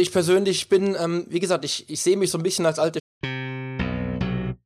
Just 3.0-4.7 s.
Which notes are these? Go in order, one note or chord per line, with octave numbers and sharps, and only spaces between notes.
C3
B1 F2
B1 C3 F#3